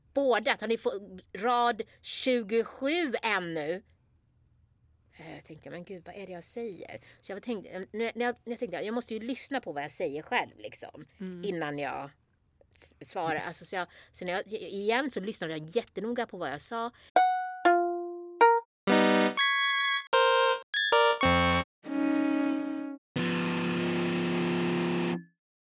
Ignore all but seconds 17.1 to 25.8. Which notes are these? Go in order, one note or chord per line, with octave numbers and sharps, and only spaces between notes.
F#5
F4
A#4
G3 B3 D#4
C#6 G#6 B6
A#4 C5
G#6 A6
A#4 D5
F2 C4 C#6
C#4 D#4
F3 B3